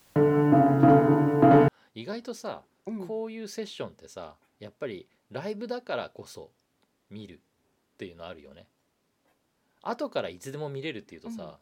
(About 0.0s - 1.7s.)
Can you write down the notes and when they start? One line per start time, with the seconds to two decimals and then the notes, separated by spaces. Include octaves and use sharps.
0.16 D3
0.52 C#3
0.83 C#3
0.88 D3
1.42 C#3
1.51 D3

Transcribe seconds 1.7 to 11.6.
意外とさうん、こういうセッションってさやっぱりライブだからこそ見るっていうのあるよね後からいつでも見れるっていうとさ、うん。